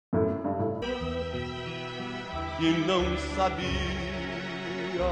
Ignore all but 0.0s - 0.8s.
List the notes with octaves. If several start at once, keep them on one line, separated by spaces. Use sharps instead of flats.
F#2 A2
G2
A2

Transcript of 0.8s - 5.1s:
que não sabia,